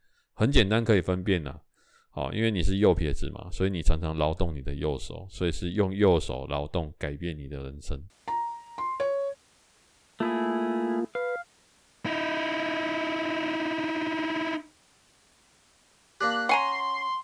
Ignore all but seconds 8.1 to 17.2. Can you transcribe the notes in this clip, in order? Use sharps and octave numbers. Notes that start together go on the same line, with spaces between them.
A#5
C6
C#5
A3 A#3 E4 F4 G#4
B4 F5
D#4 E4
A#3 D4 G4 F#6
C#4 F#5 G#5 A#5 C6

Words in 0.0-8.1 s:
很简单可以分辨呐，好，因为你是右撇子嘛，所以你常常劳动你的右手，所以是用右手劳动改变你的人生。